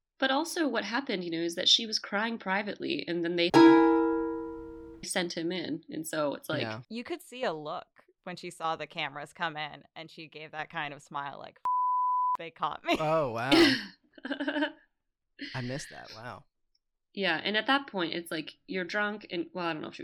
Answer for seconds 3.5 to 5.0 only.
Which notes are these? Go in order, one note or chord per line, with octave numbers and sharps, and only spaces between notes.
E4 A#4 G#5